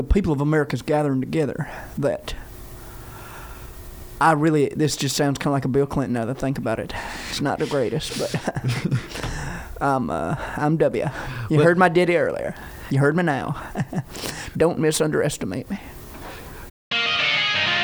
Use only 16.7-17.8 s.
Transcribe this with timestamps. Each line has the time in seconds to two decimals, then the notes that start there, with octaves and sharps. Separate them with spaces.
16.92 A#3
17.06 C2 D#5
17.20 D4 A4
17.37 G#4
17.54 G2 D#4
17.67 G#3 F4